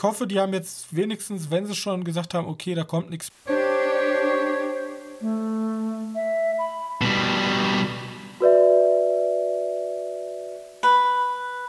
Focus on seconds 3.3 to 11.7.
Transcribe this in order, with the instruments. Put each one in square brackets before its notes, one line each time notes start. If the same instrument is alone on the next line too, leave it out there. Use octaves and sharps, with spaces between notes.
[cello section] D4 G4 [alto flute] C5 [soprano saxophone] C#5
[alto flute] A3
E5
B5
[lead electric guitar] B2 G3
[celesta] F#4 B4 D5 E5
[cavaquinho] B4